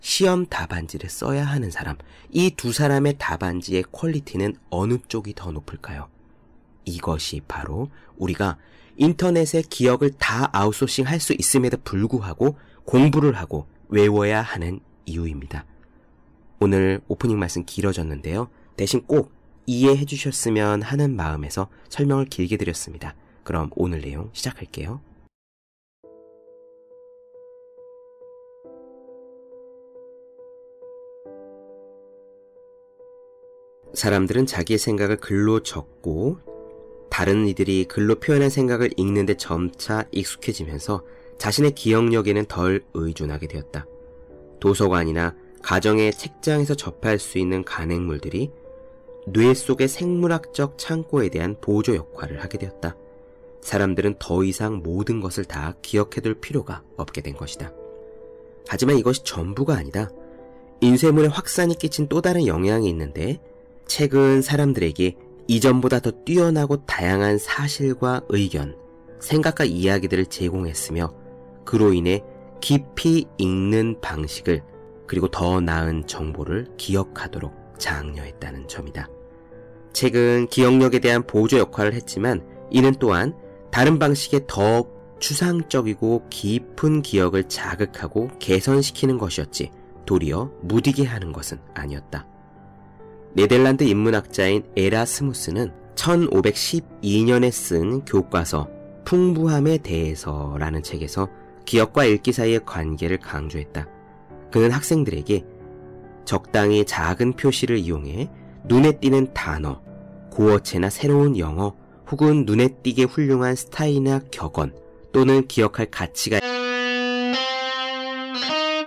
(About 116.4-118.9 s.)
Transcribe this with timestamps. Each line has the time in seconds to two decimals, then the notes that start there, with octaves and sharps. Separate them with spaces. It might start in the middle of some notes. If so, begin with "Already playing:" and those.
Already playing: B3
117.33 C4
118.35 B3
118.42 C4
118.50 D#4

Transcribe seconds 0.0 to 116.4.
시험 답안지를 써야 하는 사람, 이두 사람의 답안지의 quality는 어느 쪽이 더 높을까요? 이것이 바로 우리가 인터넷의 기억을 다 아웃소싱 할수 있음에도 불구하고 공부를 하고 외워야 하는 이유입니다. 오늘 오프닝 말씀 길어졌는데요. 대신 꼭 이해해 주셨으면 하는 마음에서 설명을 길게 드렸습니다. 그럼 오늘 내용 시작할게요. 사람들은 자기의 생각을 글로 적고 다른 이들이 글로 표현한 생각을 읽는데 점차 익숙해지면서 자신의 기억력에는 덜 의존하게 되었다. 도서관이나 가정의 책장에서 접할 수 있는 간행물들이 뇌 속의 생물학적 창고에 대한 보조 역할을 하게 되었다. 사람들은 더 이상 모든 것을 다 기억해둘 필요가 없게 된 것이다. 하지만 이것이 전부가 아니다. 인쇄물의 확산이 끼친 또 다른 영향이 있는데 책은 사람들에게 이전보다 더 뛰어나고 다양한 사실과 의견, 생각과 이야기들을 제공했으며 그로 인해 깊이 읽는 방식을 그리고 더 나은 정보를 기억하도록 장려했다는 점이다. 책은 기억력에 대한 보조 역할을 했지만 이는 또한 다른 방식의 더 추상적이고 깊은 기억을 자극하고 개선시키는 것이었지 도리어 무디게 하는 것은 아니었다. 네덜란드 인문학자인 에라스무스는 1512년에 쓴 교과서 풍부함에 대해서라는 책에서 기억과 읽기 사이의 관계를 강조했다. 그는 학생들에게 적당히 작은 표시를 이용해 눈에 띄는 단어, 고어체나 새로운 영어, 혹은 눈에 띄게 훌륭한 스타일이나 격언 또는 기억할 가치가